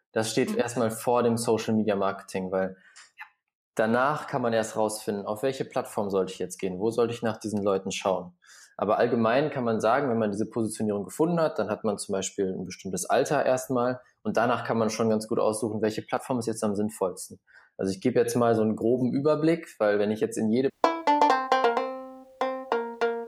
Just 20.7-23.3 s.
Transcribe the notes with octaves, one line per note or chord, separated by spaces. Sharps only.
E4
D4
D4
C4
C4
A#3
C4
C4
A#3
A#3